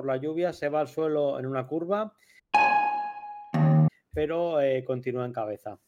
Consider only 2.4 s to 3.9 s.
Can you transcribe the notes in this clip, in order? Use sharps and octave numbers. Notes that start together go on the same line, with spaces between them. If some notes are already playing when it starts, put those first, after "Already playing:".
G#5
D#2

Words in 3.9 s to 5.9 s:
pero eh, continúa en cabeza.